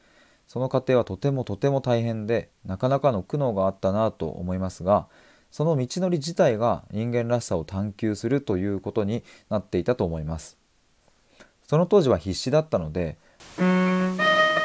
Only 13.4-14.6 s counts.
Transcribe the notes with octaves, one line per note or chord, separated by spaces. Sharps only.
F#3
D#5